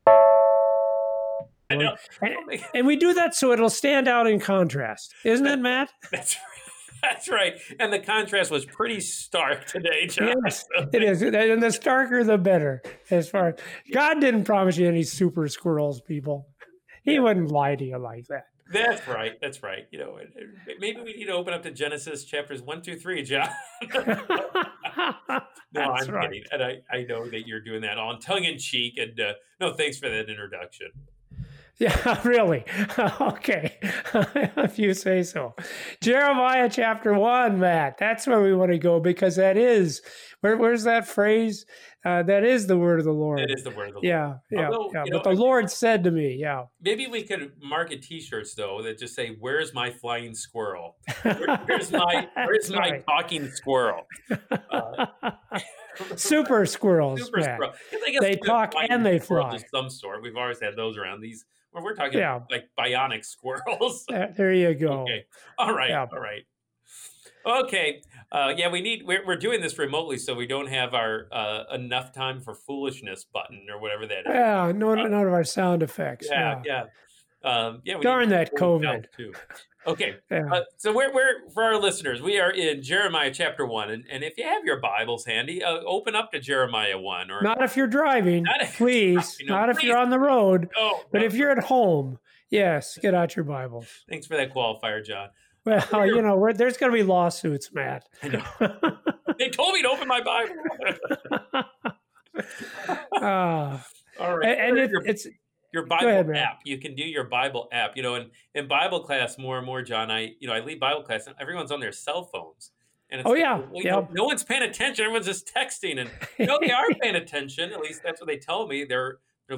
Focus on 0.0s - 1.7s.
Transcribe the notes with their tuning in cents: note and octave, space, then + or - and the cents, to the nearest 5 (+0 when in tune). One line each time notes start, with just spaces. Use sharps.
C#5 +0 E5 +0 A5 +0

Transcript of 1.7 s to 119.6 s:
Lord. And, and we do that so it'll stand out in contrast, isn't it, Matt? That's right. That's right. And the contrast was pretty stark today, John. Yes, it is. And the starker, the better. As far as God didn't promise you any super squirrels, people. He wouldn't lie to you like that. That's right. That's right. You know, maybe we need to open up to Genesis chapters one, two, three, John. no, That's I'm right. kidding, and I, I know that you're doing that all tongue in cheek. And uh, no, thanks for that introduction. Yeah, really. okay. if you say so. Jeremiah chapter 1, Matt. That's where we want to go because that is, where, where's that phrase? Uh, that is the word of the Lord. It is the word of the Lord. Yeah, yeah, Although, yeah. But know, the Lord said to me, yeah. Maybe we could market T-shirts though that just say "Where's my flying squirrel? Where- where's my Where's my right. talking squirrel?" Super squirrels, Super Matt. squirrel. 'Cause I guess They talk and they fly. Of some sort. We've always had those around. These, well, we're talking Yeah. like bionic squirrels. There you go. Okay. All right. Yeah. All right. Okay. Uh, yeah, we need. We're, we're doing this remotely, so we don't have our uh, enough time for foolishness button or whatever that is. Yeah, no, none of our sound effects. Yeah, Yeah. yeah. Um, yeah. we Darn that COVID. Too. Okay. Yeah. Uh, so we're, we're for our listeners, we are in Jeremiah chapter one, and, and if you have your Bibles handy, uh, open up to Jeremiah one. Or Not if you're driving, Not if- please. you know, not if you're on the road. oh, But no. if you're at home, yes, get out your Bibles. thanks for that qualifier, John. Well, you know, we're, there's going to be lawsuits, Matt. I know. they told me to open my Bible. Uh, All right, and and it, it's your Bible ahead, app. You can do your Bible app. You know, in, in Bible class, more and more, John. I you know I lead Bible class, and everyone's on their cell phones. And it's Oh, like, yeah, well, yeah. know, no one's paying attention. Everyone's just texting, and you know they are paying attention. At least that's what they tell me. They're they're